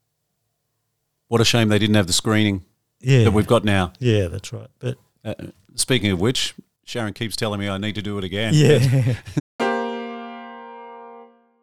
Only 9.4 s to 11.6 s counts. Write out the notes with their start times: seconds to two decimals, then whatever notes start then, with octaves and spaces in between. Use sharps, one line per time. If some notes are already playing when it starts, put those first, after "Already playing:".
9.60 A#3 G4 C5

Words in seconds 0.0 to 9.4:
What a shame they didn't have the screening Yeah, that we've got now. yeah, that's right. But Uh, speaking of which, Sharon keeps telling me I need to do it again. yeah,